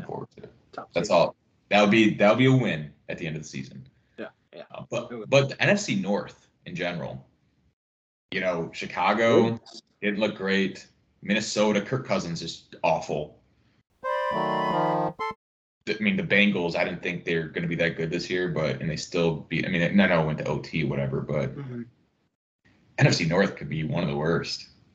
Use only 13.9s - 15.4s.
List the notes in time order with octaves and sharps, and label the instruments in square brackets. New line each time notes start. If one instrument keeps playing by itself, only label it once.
[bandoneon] C5 [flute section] D5 B5 C6
[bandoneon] D#3 F#3 A3
D#3 F3
A4 C6